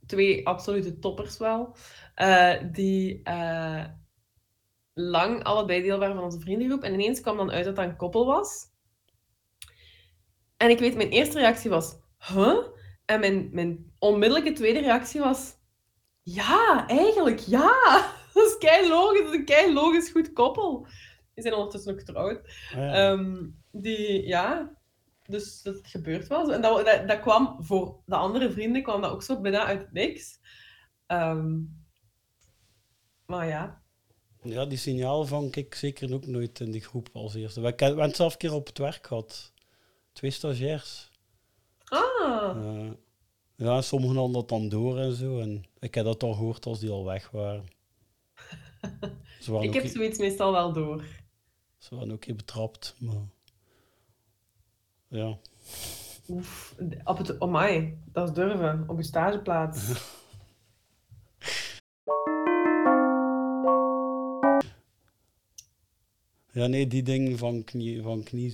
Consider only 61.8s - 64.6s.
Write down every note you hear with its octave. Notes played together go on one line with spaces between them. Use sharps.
A4 D5 F#5 A#5 C#6
D#4
F4
D#4
C4 C5 F5 A#5 C#6
C5 F5 A#5 C#6
C#4 C#5 E5 G5 B5 D6